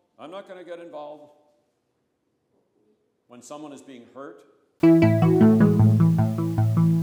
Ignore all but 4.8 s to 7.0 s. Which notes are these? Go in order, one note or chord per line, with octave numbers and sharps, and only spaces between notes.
E3 E4
A2 E4
E3 F#4
A2 A3
E3 G#3
A2
E3
A2
E3
A2
E3